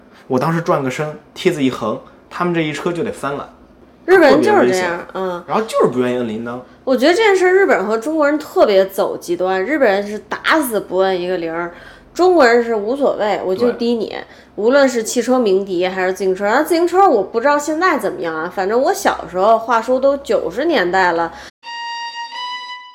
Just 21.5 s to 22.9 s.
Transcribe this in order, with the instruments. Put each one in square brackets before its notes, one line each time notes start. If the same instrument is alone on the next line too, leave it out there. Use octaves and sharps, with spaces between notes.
[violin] A#5
B5